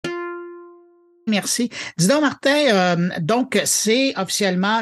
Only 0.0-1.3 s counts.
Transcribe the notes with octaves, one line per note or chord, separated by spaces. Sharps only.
F4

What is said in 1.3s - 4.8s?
merci. Dis donc, Martin, euh, donc c'est officiellement